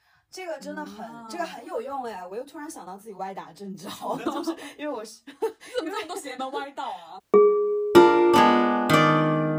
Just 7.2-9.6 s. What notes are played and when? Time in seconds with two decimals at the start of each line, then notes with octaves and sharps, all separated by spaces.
7.34 G#4
7.95 D4 F4 A#4 F5
8.33 G#3 B3 D4
8.89 D#3 D5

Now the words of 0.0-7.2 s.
这个真的很，啊这个很有用哎！我又突然想到自己歪打正着，就是 因为我是你怎么这么多邪门歪道啊？